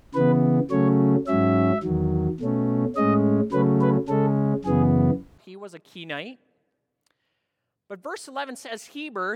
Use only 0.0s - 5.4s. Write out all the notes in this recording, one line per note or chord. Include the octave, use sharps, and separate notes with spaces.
C#3 E3 B3 B4
C#3 F#3 A3 C#4 C#5
G#2 F#3 C#4 E5
E2 D#3 F#3
B2 A3 C#4
A2 G#3 C#4 D#5
C#3 F#3 A3 C#4 B4
B4
C#3 G#3 C#4 A4
F#2 C#3 E3 B3 G#4